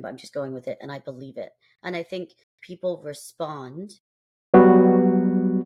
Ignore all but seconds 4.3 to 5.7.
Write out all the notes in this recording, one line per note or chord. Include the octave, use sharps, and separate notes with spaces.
F#3 G3 B3 F#4